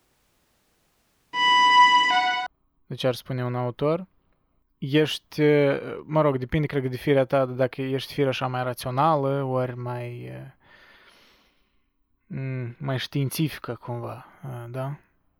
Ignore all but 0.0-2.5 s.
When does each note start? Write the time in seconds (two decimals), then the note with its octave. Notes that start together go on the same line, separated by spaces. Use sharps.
1.37 B5
2.13 F#5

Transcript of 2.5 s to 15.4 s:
de ce ar spune un autor, ești, uh, mă rog, depinde, cred că, de firea ta, dacă ești firea așa mai rațională, ori mai, uh, mai științifică cumva, da?